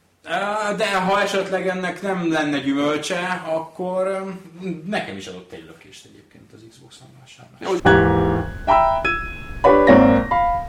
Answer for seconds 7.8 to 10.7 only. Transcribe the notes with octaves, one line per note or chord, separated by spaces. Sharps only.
D#2 G#2 E3 G4 F#6 G#6
E5 G5 A#5 B5 E6
E6 G#6 D#7
D4 G4 B4 C#5 B5
G#1 A#3 C4 C#5 D5 A#6
F5 B5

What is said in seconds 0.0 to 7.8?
De ha esetleg ennek nem lenne gyümölcse, akkor nekem is adott egy lökést egyébként az Xbox One vásárlás.